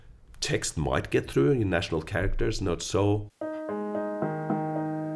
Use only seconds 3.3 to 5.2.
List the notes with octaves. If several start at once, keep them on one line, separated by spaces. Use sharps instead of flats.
D#4
G#3
D#4
D#3
D#3
D#4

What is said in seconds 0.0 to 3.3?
Text might get through in national characters, not so.